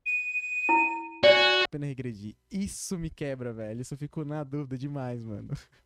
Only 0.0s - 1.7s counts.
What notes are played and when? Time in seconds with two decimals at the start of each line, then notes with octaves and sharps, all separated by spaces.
0.06 D#7
0.69 E4
1.24 F#4 D5 G#5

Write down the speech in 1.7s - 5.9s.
pena regredir. Isso me quebra, velho. Isso eu fico na dúvida demais, mano.